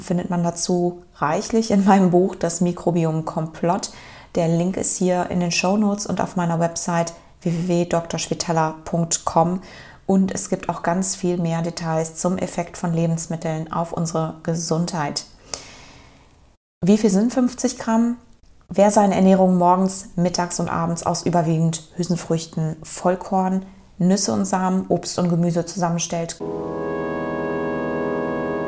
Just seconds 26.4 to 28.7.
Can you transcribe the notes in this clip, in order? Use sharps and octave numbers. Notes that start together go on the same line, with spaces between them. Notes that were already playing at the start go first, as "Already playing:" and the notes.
Already playing: E2 C3 D#3 G#3 B3
C#5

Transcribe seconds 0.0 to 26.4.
findet man dazu reichlich in meinem Buch Das Mikrobiom Komplott. Der Link ist hier in den Show Notes und auf meiner Website www.drschwitala.com und es gibt auch ganz viel mehr Details zum Effekt von Lebensmitteln auf unsere Gesundheit. Wie viel sind 50 Gramm? Wer seine Ernährung morgens, mittags und abends aus überwiegend Hülsenfrüchten, Vollkorn, Nüsse und Samen, Obst und Gemüse zusammenstellt,